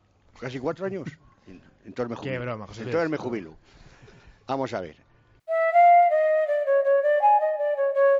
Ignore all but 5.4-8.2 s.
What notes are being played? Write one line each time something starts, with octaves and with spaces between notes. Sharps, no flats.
E5
F5
D#5
D5
C#5
C#5
D5
G#5
D#5
D5
C#5
C#5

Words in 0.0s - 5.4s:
casi cuatro años. Entonces me jubilo. Qué broma, José Luis. Entonces me jubilo. Vamos a ver.